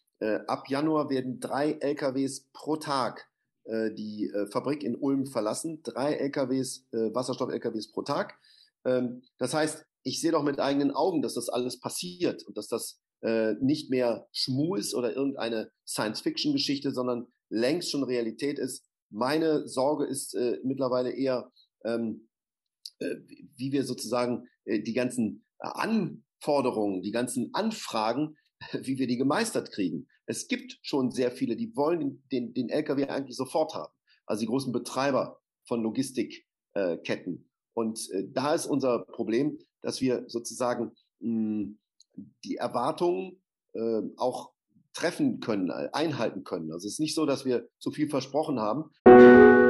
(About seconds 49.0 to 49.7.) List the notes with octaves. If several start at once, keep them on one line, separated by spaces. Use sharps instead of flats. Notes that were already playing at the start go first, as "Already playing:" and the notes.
B3 F#4
G#4